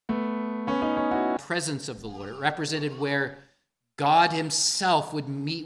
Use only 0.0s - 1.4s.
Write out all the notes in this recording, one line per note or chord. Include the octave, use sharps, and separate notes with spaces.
A3 B3
B3 C#4
C#4 D#4
C#4 D#4
E4 F#4